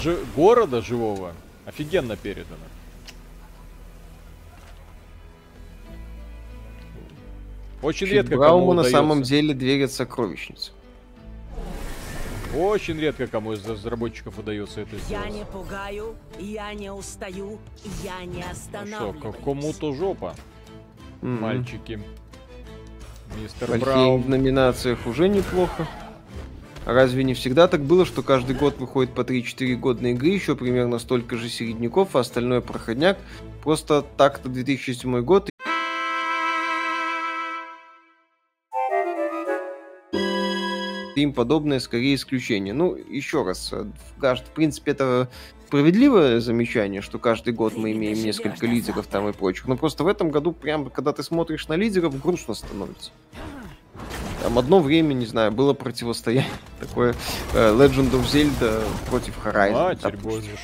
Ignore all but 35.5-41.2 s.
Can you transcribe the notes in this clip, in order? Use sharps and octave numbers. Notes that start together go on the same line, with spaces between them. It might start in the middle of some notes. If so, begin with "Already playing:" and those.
E4 C5
C5 G5 A5
G4 D#5 F5
F4
E4 D5
E4 D#6
E4 F#4 G#4 C#5
G3 F4 C5 B5 G#6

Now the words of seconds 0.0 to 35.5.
жи- города живого офигенно передано. Очень Чуть редко Брауму кому на самом деле дверят сокровищницы. Очень редко кому из разработчиков удается это Я сделать. не пугаю, я не устаю, я не Ну что, останавливаюсь. кому-то жопа, Мгм. мальчики. Мистер Вальхейм Браун. в номинациях уже неплохо. А разве не всегда так было, что каждый год выходит по 3-4 годные игры, еще примерно столько же середняков, а остальное проходняк? Просто так-то 2007 год